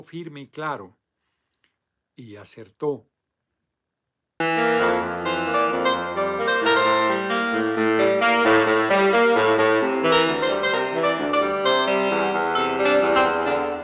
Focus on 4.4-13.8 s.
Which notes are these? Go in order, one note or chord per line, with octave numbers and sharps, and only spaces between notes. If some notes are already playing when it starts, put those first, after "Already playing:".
Already playing: E3
A#3
F2
F2
E3 C5
A#3
D5
F2
C5
F2
G3 D5
A#3
C5
A2 A#4
C5
A2
G3
A#3
A2
A2
G3
A#3
A2
A2
G3
A#3
A2
A2
C3
E3
A#4
D2
C5
G3
C5
C3 A#4
E3
D5
D2
D5
G3
C3 C5
G3
E2
E2
C3 A4
G3
D4
E2
C4
E2
D3 D4